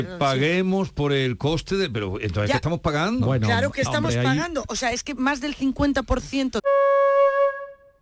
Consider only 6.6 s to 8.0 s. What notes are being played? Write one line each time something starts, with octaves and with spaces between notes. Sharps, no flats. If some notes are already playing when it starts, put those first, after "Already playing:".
C#5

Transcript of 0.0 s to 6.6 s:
paguemos por el coste de. Pero entonces ¿qué estamos pagando? Bueno, claro que estamos pagando. O sea, es que más del 50%